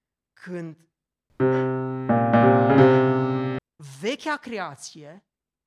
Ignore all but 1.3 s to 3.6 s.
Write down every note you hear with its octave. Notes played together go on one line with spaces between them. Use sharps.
C3
A#2
A#2
C3
C#3
C3